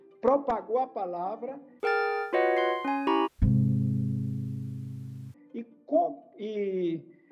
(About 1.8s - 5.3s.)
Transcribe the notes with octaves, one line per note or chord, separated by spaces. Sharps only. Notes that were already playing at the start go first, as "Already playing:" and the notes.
G#4 A#4 G5 F6 A6
F4 F#4 B4 C#5 D#5 F#5
C6 C7
C#4 G#5
E4 G4 A#5 B5 C#6
G#2 C3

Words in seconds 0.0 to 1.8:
propagou a palavra